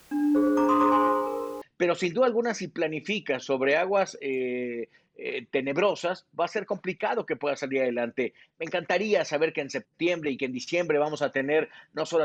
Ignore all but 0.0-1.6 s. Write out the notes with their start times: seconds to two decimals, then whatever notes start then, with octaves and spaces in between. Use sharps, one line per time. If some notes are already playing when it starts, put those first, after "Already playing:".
0.11 D4
0.35 G#4 C5
0.57 D4 A#5 D6
0.69 C6 D#6
0.80 G#4 C5 A#5 D6
0.92 G#5 C6
1.04 F4
1.27 A#4